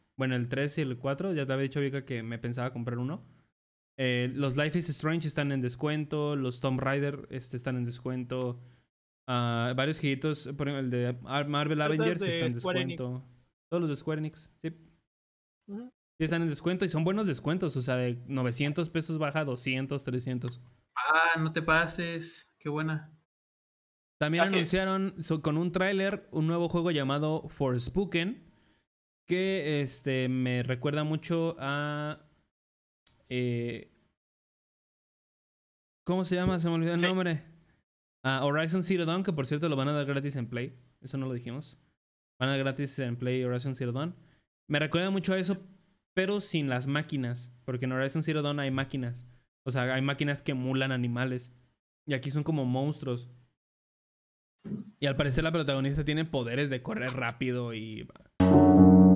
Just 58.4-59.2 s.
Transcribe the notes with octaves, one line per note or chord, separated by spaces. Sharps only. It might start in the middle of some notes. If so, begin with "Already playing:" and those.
Already playing: F#2
D3 F#3
F#2